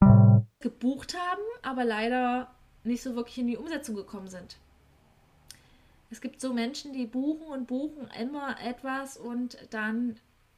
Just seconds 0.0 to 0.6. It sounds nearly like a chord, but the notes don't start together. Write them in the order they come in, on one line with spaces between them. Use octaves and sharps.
G3 C3 A2